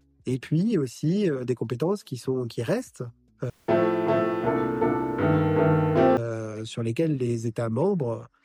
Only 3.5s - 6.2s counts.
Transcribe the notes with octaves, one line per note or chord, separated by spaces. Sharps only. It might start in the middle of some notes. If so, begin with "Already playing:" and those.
A2 F3 A3
A2 F3 A3
C2 A#2 A3 D4 A4
C2 A#2 A3 D4 A4
G2 D#3 A3
G2 D#3 A3
A#2 A3 C4 G4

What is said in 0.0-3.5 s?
et puis aussi des compétences qui sont qui restent